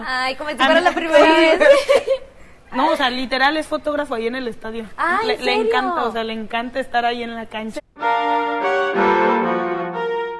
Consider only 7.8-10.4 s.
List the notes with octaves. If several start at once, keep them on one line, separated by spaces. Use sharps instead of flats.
D4 A#4 F5
G4 C#5 F#5
G3 A#3 F4 A4 B4 C5
F3 F#4
A#4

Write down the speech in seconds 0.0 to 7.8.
Ay, como si fuera la primera vez. No, o sea, literal es fotógrafo ahí en el estadio. Ah, ¿en le, le serio? encanta, o sea, le encanta estar ahí en la cancha.